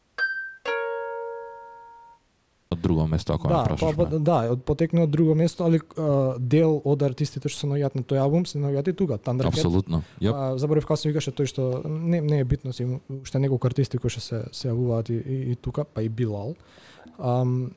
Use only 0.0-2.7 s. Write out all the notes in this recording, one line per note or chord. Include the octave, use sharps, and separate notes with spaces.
G6
A#4 C#5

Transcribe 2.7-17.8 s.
од друго место, ако ме Да, прашаш. па, мене. да, од потекнува од друго место, али а, дел од артистите што се наоѓаат на тој албум се наоѓаат и тука. Thundercat, Апсолутно. Јап. А, заборев како се викаше тој што не не е битно има уште неколку артисти кои што се се јавуваат и, и, и тука, па и Билал. Um,